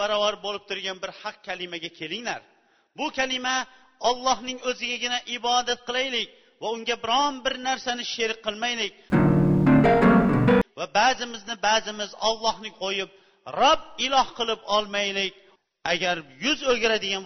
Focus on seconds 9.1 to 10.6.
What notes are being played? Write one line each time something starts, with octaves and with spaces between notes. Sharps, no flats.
F#2 A#2 D3 D#3
A2 D3 C4 D4
G#4 A#4 F5
E2 F#3 G3 A3 A#3 C4
B2 D3
G3 B3 A#4 B4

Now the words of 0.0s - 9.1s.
barobar bo'lib turgan bir haq kalimaga kelinglar. Bu kalima ollohning o'zigagina ibodat qilaylik va unga biron bir narsani sherik qilmaylik